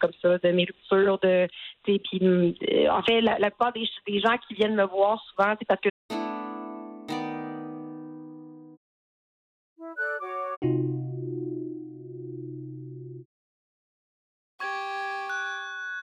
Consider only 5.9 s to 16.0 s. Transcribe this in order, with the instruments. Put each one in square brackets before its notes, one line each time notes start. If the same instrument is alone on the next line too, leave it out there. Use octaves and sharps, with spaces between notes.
[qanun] A3 B3 D4 E4
D#3 B3 D5
[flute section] E4
A4 D5 F#6
F#4 C#5 D6
[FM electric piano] C3 D#4 F4 F#4
[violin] G4 [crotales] C#6 G#6
[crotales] F#6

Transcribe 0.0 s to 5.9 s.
comme ça, de mes ruptures, de puis euh, en fait, la, plupart des, gens qui viennent me voir souvent, c'est parce que